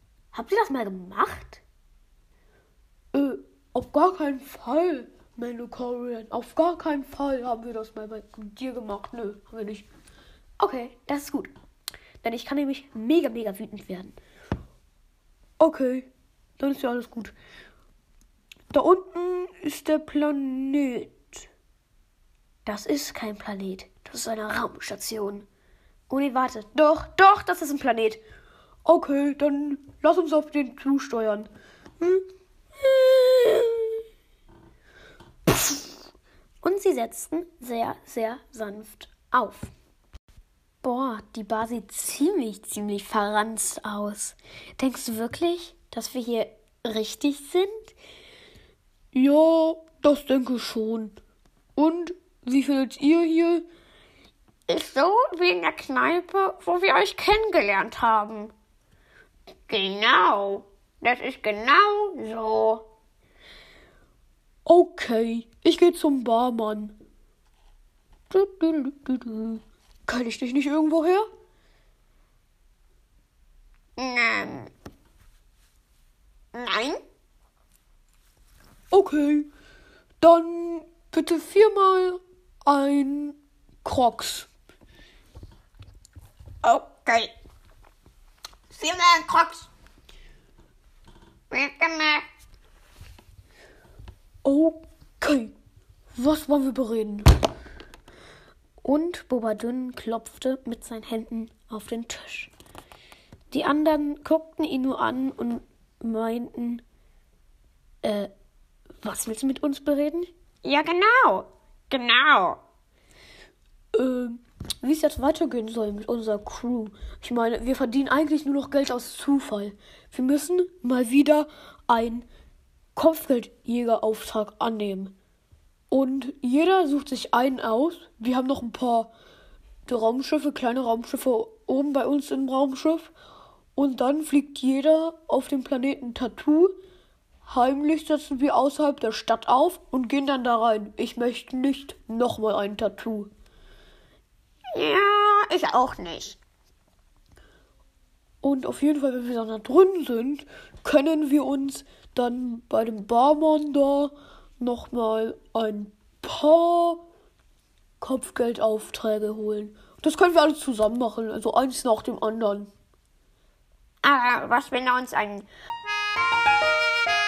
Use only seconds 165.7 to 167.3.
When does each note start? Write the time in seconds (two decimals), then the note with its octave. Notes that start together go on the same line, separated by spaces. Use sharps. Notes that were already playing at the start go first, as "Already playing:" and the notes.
Already playing: A#5
165.86 G#4
166.16 A#4 C6
166.32 A#5
166.46 G#5
166.62 D#5
167.06 G#4 F5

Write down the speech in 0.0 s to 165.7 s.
Habt ihr das mal gemacht? Äh, auf gar keinen Fall, Mandalorian. Auf gar keinen Fall haben wir das mal bei dir gemacht. Nö, haben wir nicht. Okay, das ist gut. Denn ich kann nämlich mega, mega wütend werden. Okay, dann ist ja alles gut. Da unten ist der Planet. Das ist kein Planet. Das ist eine Raumstation. Oh nee, warte. Doch, doch, das ist ein Planet. Okay, dann lass uns auf den zusteuern. Hm? Und sie setzten sehr, sehr sanft auf. Boah, die Bar sieht ziemlich, ziemlich verranzt aus. Denkst du wirklich, dass wir hier richtig sind? Ja, das denke ich schon. Und wie findet ihr hier? Ist so wie in der Kneipe, wo wir euch kennengelernt haben. Genau. Das ist genau so. Okay, ich gehe zum Barmann. Kann ich dich nicht irgendwo her? Ähm. Nein. Okay, dann bitte viermal ein Crocs. Okay. Viermal ein Crocs. Wird gemacht. Okay, was wollen wir bereden? Und Bobadun klopfte mit seinen Händen auf den Tisch. Die anderen guckten ihn nur an und meinten, äh, was willst du mit uns bereden? Ja, genau. Genau. Ähm, wie es jetzt weitergehen soll mit unserer Crew. Ich meine, wir verdienen eigentlich nur noch Geld aus Zufall. Wir müssen mal wieder einen Kopfgeldjägerauftrag annehmen. Und jeder sucht sich einen aus. Wir haben noch ein paar Raumschiffe, kleine Raumschiffe oben bei uns im Raumschiff. Und dann fliegt jeder auf dem Planeten Tattoo. Heimlich setzen wir außerhalb der Stadt auf und gehen dann da rein. Ich möchte nicht nochmal ein Tattoo. Ja, ich auch nicht. Und auf jeden Fall, wenn wir dann da drin sind, können wir uns dann bei dem Barmann da nochmal ein paar Kopfgeldaufträge holen. Das können wir alles zusammen machen, also eins nach dem anderen. Aber was, wenn er uns ein,